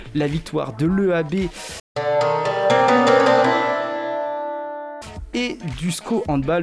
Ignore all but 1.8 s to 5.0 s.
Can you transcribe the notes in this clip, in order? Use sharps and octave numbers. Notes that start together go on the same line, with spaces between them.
D3
D#3
G3
A#3 C4
B3 C#4
A#3 C4
C#4
C4 D4
D4 E4